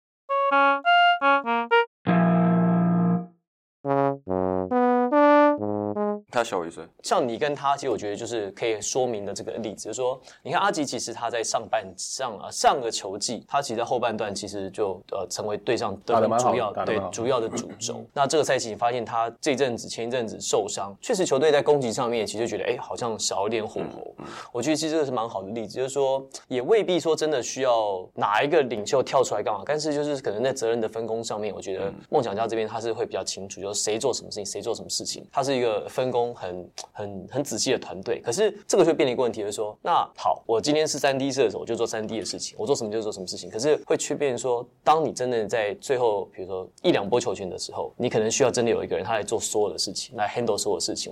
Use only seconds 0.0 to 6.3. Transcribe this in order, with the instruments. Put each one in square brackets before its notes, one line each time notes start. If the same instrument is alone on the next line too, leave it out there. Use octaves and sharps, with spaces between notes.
[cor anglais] C#5
C#4
F5
C#4
A#3
A#4
[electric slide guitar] A#2 F3 E4
[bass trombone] C#3
F#2
B3
D4
G#2
G#3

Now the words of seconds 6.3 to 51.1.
他小我一岁，像你跟他，其实我觉得就是可以说明的这个例子，就是说，你看阿吉，其实他在上半上啊上个球季，他其实在后半段其实就呃成为队上的主要对主要的主轴。那这个赛季你发现他这阵子前一阵子受伤，确实球队在攻击上面其实觉得哎好像少一点火候。我觉得其实这个是蛮好的例子，就是说也未必说真的需要哪一个领袖跳出来干嘛，但是就是可能在责任的分工上面，我觉得梦想家这边他是会比较清楚，就是谁做什么事情，谁做什么事情，他是一个分工很很很仔细的团队。可是这个就变成一个问题，就是说，那好，我今天是三 D 射手，我就做三 D 的事情，我做什么就做什么事情。可是会去变成说，当你真的在最后，比如说一两波球权的时候，你可能需要真的有一个人他来做所有的事情，来 handle 所有的事情。